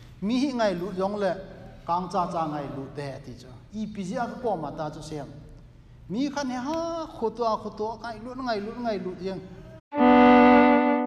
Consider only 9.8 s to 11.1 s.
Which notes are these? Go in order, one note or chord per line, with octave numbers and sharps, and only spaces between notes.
B3 D4